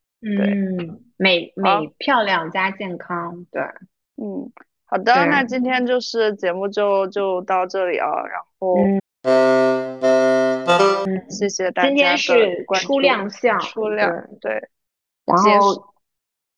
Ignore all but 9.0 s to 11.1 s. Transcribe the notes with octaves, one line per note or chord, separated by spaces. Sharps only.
C3
C3
F3
G3